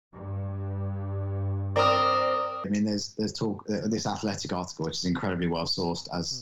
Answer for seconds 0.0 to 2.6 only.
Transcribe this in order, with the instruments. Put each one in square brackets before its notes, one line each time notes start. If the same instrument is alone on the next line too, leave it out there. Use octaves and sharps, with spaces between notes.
[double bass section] G2
[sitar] C4 A#4 [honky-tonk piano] D5 D#6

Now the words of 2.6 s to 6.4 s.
I mean, there's there's talk uh, this athletic article, which is incredibly well sourced as